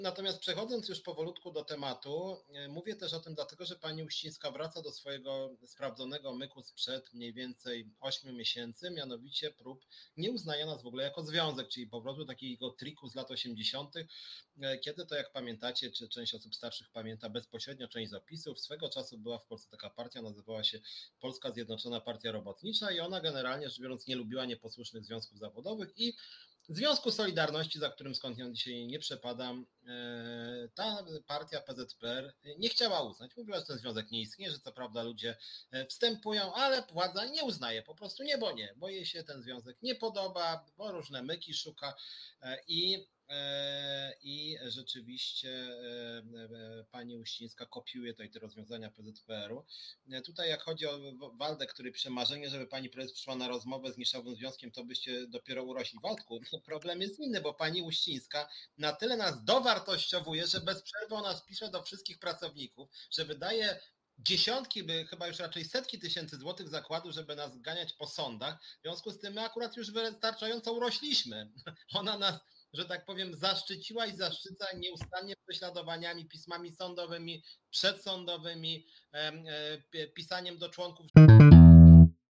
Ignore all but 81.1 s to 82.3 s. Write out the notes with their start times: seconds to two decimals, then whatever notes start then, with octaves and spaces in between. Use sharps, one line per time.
81.16 D#3
81.28 A2
81.40 D3
81.51 E2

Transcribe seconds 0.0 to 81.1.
Natomiast przechodząc już powolutku do tematu, e, mówię też o tym dlatego, że pani Uścińska wraca do swojego sprawdzonego myku sprzed mniej więcej 8 miesięcy, mianowicie prób nieuznania nas w ogóle jako związek, czyli powrotu takiego triku z lat 80., e, kiedy to jak pamiętacie, czy część osób starszych pamięta bezpośrednio część zapisów, swego czasu była w Polsce taka partia, nazywała się Polska Zjednoczona Partia Robotnicza i ona generalnie rzecz biorąc nie lubiła nieposłusznych związków zawodowych i Związku Solidarności, za którym skądinąd dzisiaj nie przepadam, e, ta partia PZPR nie chciała uznać. Mówiła, że ten związek nie istnieje, że co prawda ludzie e, wstępują, ale władza nie uznaje, po prostu nie, bo nie, bo jej się ten związek nie podoba, bo różne myki szuka i E, i rzeczywiście e, e, pani Uścińska kopiuje tutaj te rozwiązania PZPR-u. Tutaj jak chodzi o Waldę, który przemarzenie, żeby pani prezes przyszła na rozmowę z niszowym związkiem, to byście dopiero urośli. Waldku, problem jest inny, bo pani Uścińska na tyle nas dowartościowuje, że bez przerwy ona spisze do wszystkich pracowników, że wydaje dziesiątki, by chyba już raczej setki tysięcy złotych zakładu, żeby nas ganiać po sądach. W związku z tym my akurat już wystarczająco urośliśmy. Ona nas że tak powiem, zaszczyciła i zaszczyca nieustannie prześladowaniami, pismami sądowymi, przedsądowymi, e, pisaniem do członków,